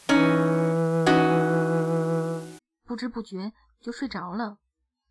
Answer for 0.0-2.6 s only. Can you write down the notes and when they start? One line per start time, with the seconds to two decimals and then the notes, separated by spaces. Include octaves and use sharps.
0.09 E3 C#4 D#4
1.06 C#4 D#4 F#4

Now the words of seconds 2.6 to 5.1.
不知不觉就睡着了。